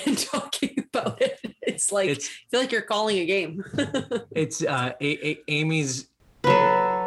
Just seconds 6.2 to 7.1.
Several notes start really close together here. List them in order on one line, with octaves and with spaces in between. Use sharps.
B4 F#3 A4